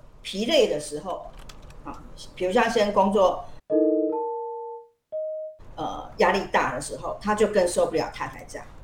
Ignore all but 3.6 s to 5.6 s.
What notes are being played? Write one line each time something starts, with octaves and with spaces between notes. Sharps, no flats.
D#4 E4 A4 A#4 D#5
A#4 A5
D#5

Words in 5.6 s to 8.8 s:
呃压力大的时候，他就更受不了太太这样。